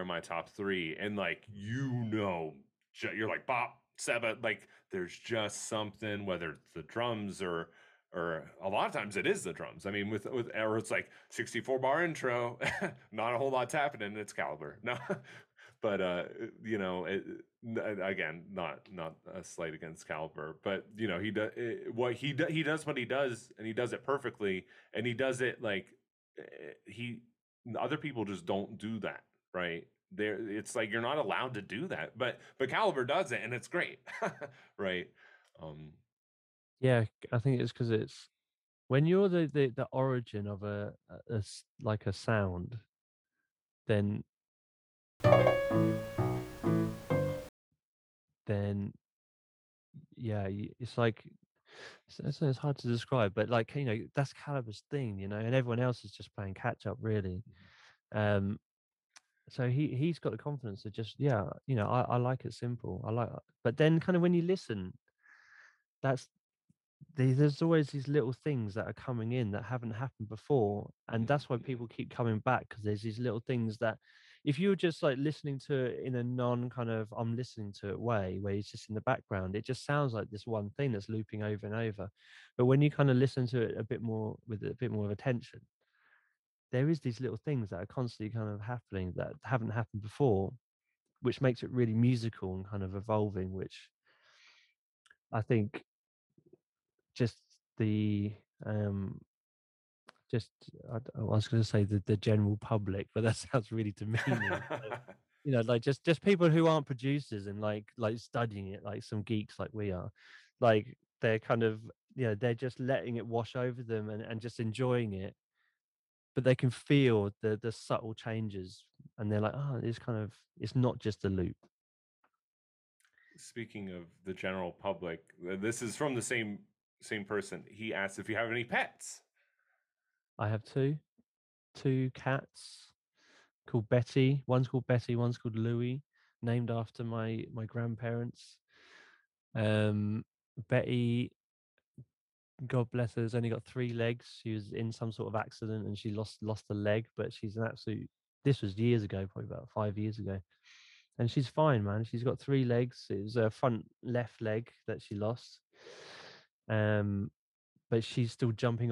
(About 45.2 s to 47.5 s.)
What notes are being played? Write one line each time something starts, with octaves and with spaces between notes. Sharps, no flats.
B1 D5
C#5
C5
C#5
A2 E3
B1
A2 E3
G1 C5